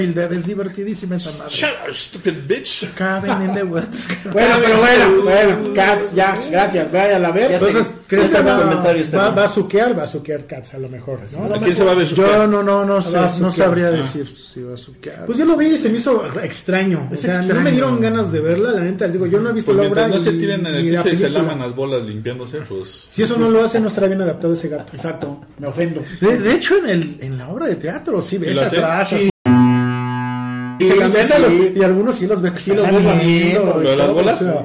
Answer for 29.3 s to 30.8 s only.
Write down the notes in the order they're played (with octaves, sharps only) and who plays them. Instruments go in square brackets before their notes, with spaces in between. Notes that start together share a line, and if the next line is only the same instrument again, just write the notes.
[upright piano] B2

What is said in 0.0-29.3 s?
Evil Dead es divertidísima esa madre. Shut up, stupid bitch. Cabin in the woods. Bueno, pero bueno, bueno, Cats, ya, gracias, vayan a ver. Ya Entonces, ¿crees que tengo va, comentarios va, va a suquear? Va a suquear Cats a lo mejor, ¿no? ¿A quién se va a su Yo no, no, no, sé, Va a no sabría Ah. decir si va a suquear. Pues yo lo vi y se me hizo extraño. O sea, no extraño. me dieron ganas de verla, la neta. Les digo, yo no he visto Pues la obra. no se y- tiren en el piso y se lavan las bolas limpiándose, pues. Si eso no lo hace, no estará bien adaptado ese gato. Exacto, me ofendo. De, de hecho, en, el, en la obra de teatro, sí ves atrás, Sí, así,